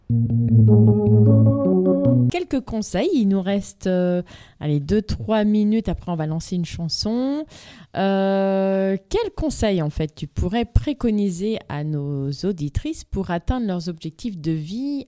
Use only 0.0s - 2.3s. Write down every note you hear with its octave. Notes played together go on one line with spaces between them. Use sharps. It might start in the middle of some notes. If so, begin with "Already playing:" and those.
A#2
A#2
A2
G#3
G#3
A2
C#4
C#4
F#3
C#4
B2